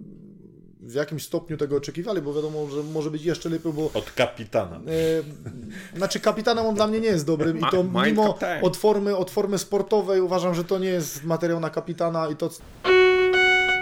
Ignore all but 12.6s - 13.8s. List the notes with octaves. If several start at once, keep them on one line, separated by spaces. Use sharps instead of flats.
F#4
F#5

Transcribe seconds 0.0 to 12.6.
w jakimś stopniu tego oczekiwali, bo wiadomo, że może być jeszcze lepiej, bo Od kapitana. E, znaczy kapitanem on dla mnie nie jest dobrym i to mimo captain. od formy, od formy sportowej uważam, że to nie jest materiał na kapitana i to,